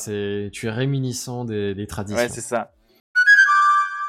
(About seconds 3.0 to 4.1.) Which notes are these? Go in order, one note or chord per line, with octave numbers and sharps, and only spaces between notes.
F#6
G#6
G6
D6